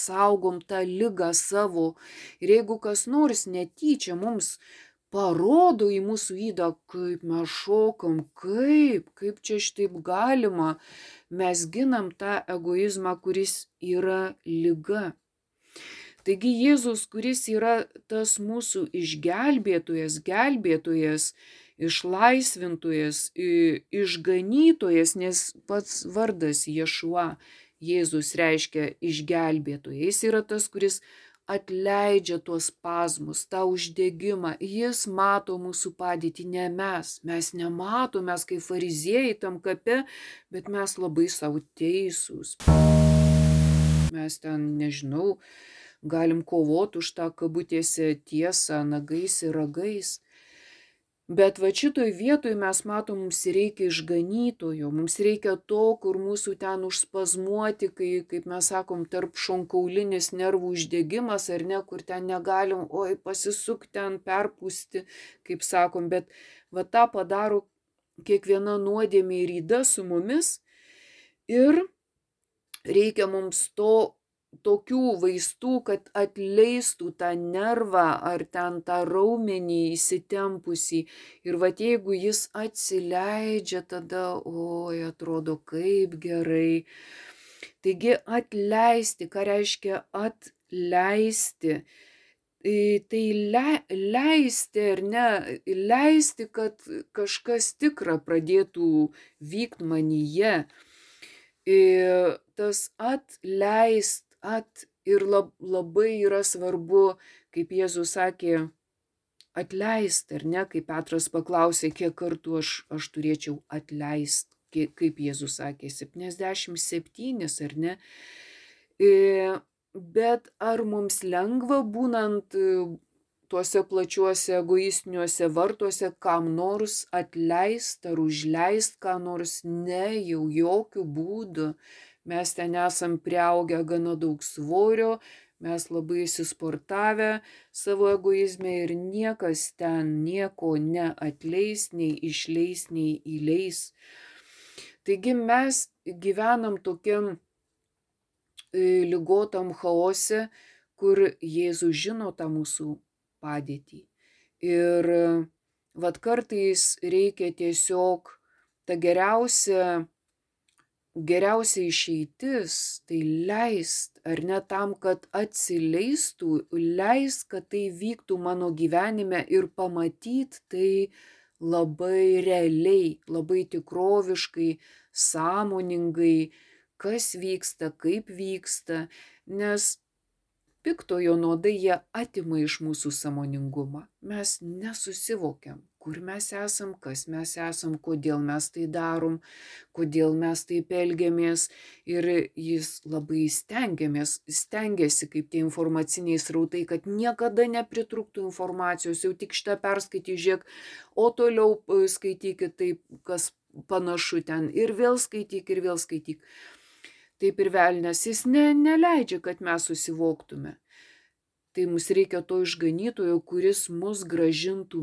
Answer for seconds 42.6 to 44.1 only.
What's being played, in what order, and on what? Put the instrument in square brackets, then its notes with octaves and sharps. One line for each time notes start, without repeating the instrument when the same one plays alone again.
[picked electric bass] D#2